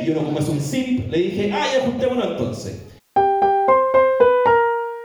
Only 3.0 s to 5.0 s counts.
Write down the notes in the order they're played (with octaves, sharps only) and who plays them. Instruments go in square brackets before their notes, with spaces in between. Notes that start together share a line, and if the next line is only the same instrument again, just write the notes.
[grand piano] G4 G5
G4 G5
C5 C6
C5 C6
B4 B5
A#4 A#5